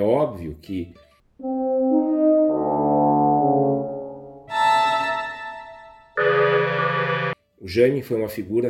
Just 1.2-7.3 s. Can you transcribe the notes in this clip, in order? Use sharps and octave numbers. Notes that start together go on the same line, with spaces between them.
C4
D#4
D2
C#3
E5 A5 A#5 E6
C#3 E3 F3 G#4 B4 D5
G4 B4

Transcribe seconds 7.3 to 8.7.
o Jaime foi uma figura